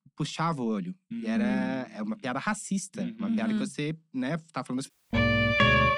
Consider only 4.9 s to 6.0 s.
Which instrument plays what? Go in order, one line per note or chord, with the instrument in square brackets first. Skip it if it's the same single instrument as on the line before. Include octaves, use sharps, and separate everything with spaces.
[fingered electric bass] B1 G#2 A#3 [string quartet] D5
[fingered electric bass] D2 B2 G#3 [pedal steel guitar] C#5